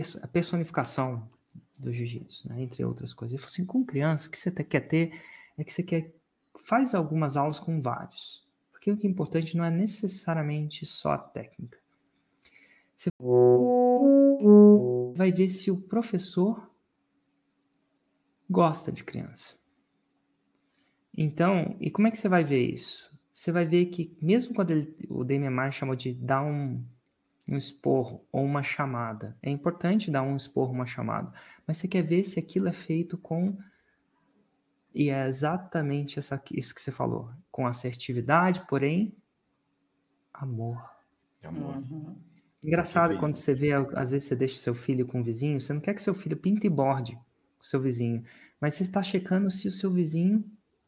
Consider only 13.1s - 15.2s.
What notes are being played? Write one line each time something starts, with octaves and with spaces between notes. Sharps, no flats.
B2
B3
C#4
G#3
B2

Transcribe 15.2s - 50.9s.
vai ver se o professor gosta de criança. Então, e como é que você vai ver isso? Você vai ver que, mesmo quando ele, o DMMR chamou de dar um, um esporro ou uma chamada, é importante dar um esporro, uma chamada, mas você quer ver se aquilo é feito com. E é exatamente essa, isso que você falou, com assertividade, porém, amor. Amor. Uhum. Engraçado quando você vê, às vezes você deixa seu filho com o vizinho, você não quer que seu filho pinte e borde o seu vizinho, mas você está checando se o seu vizinho